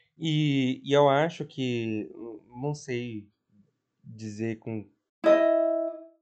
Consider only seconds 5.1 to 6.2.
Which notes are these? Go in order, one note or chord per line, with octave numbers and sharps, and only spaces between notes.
E4 D#5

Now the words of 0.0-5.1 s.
E, e eu acho que, não sei dizer com